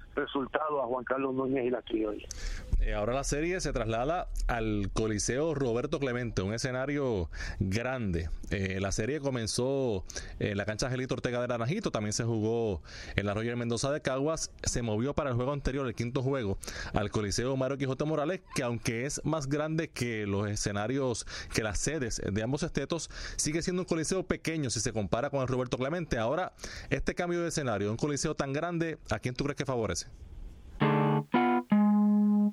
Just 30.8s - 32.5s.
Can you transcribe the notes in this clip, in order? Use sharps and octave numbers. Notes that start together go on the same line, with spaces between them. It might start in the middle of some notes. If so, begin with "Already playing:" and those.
D3 A3 D4 D#4 G#4
B3 F4 F#5
G#3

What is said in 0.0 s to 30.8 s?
resultado a Juan Carlos Núñez y la criolla. Eh, ahora la serie se traslada al Coliseo Roberto Clemente, un escenario grande. Eh, la serie comenzó en la cancha Angelito Ortega de Naranjito, también se jugó en la Roger Mendoza de Caguas, se movió para el juego anterior, el quinto juego, al Coliseo Mario Quijote Morales, que aunque es más grande que los escenarios, que las sedes de ambos estetos, sigue siendo un coliseo pequeño si se compara con el Roberto Clemente. Ahora, este cambio de escenario, un coliseo tan grande, ¿a quién tú crees que favorece?